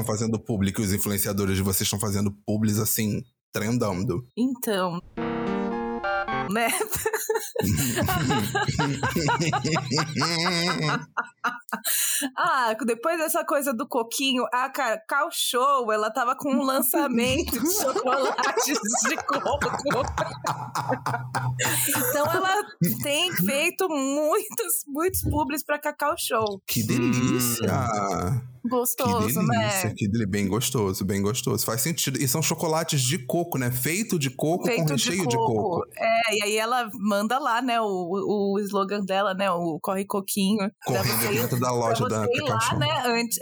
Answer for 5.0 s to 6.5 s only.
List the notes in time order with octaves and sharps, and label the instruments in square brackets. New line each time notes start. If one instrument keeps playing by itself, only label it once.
[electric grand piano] C2 E3 [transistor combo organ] A#3
[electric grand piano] G3 D4
F4 G#5
[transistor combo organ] D5 G5 F6
[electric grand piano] C3 A3 [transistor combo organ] G5 C#6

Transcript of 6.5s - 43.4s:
né? Ah, depois dessa coisa do coquinho, a Cacau Show, ela tava com um lançamento de chocolates de coco. então ela tem feito muitos, muitos publis pra Cacau Show. Que delícia! Gostoso, que delícia, né? que delícia. Bem gostoso, bem gostoso. Faz sentido. E são chocolates de coco, né? Feito de coco com Feito recheio de coco. É, e aí ela manda lá, né, o, o slogan dela, né, o Corre Coquinho. Correndo você- dentro da loja da ir lá, né, antes,